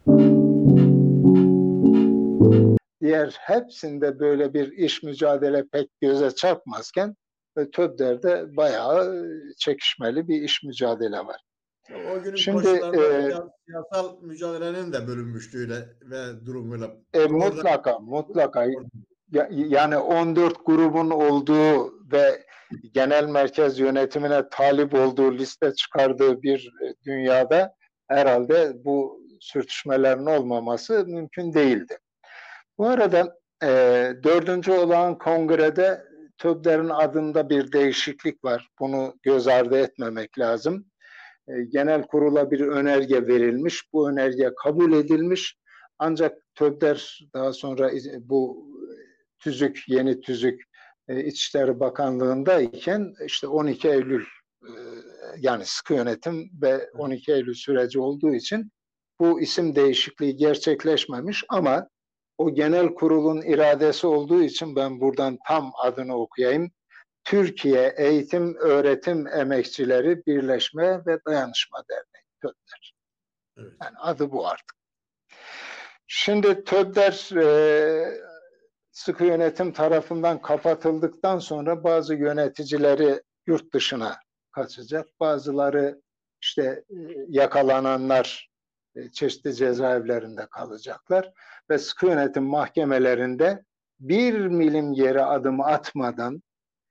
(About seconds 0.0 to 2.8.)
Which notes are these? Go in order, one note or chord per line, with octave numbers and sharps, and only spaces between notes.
D3 A3 C#4 G4 D5
C#3 F#3 B3 F#4
F#3 C#4 F#4
A3 C#4 F#4
A2 G3 B3 E4 A4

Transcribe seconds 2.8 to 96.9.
diğer hepsinde böyle bir iş mücadele pek göze çarpmazken TÖBDER'de bayağı çekişmeli bir iş mücadele var. O günün Şimdi e, siyasal mücadelenin de bölünmüşlüğüyle ve durumuyla. E, mutlaka, mutlaka. Yani 14 grubun olduğu ve genel merkez yönetimine talip olduğu liste çıkardığı bir dünyada herhalde bu sürtüşmelerin olmaması mümkün değildi. Bu arada e, dördüncü olan kongrede TÖBDER'in adında bir değişiklik var. Bunu göz ardı etmemek lazım. E, genel kurula bir önerge verilmiş. Bu önerge kabul edilmiş. Ancak TÖBDER daha sonra bu tüzük, yeni tüzük e, İçişleri Bakanlığı'ndayken işte 12 Eylül e, yani sıkı yönetim ve 12 Eylül süreci olduğu için bu isim değişikliği gerçekleşmemiş ama o genel kurulun iradesi olduğu için ben buradan tam adını okuyayım. Türkiye Eğitim Öğretim Emekçileri Birleşme ve Dayanışma Derneği TÖBDER. Evet. Yani adı bu artık. Şimdi TÖBDER e, sıkı yönetim tarafından kapatıldıktan sonra bazı yöneticileri yurt dışına kaçacak. Bazıları işte e, yakalananlar e, çeşitli cezaevlerinde kalacaklar ve sıkı yönetim mahkemelerinde bir milim yere adım atmadan